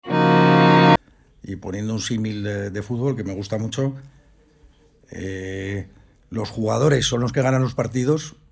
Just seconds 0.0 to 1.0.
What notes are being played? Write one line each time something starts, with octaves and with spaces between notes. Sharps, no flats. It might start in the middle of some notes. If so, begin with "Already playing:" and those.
C#3 F3 A#3 D#4 F#4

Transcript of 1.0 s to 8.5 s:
Y poniendo un símil de, de, fútbol que me gusta mucho, eh, los jugadores son los que ganan los partidos,